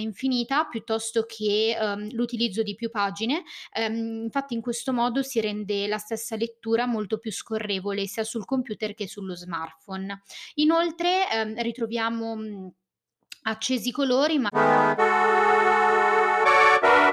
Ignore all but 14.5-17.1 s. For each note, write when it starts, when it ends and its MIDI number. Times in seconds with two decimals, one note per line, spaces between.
14.54 14.92 51
14.54 14.92 56
14.54 14.92 57
14.54 14.92 59
14.98 16.45 56
14.98 16.45 66
14.98 16.45 69
16.45 16.76 66
16.45 16.76 69
16.45 16.76 73
16.45 16.76 74
16.45 16.76 85
16.45 16.76 86
16.83 17.09 62
16.83 17.09 66
16.83 17.09 70
16.83 17.09 71
16.83 17.09 76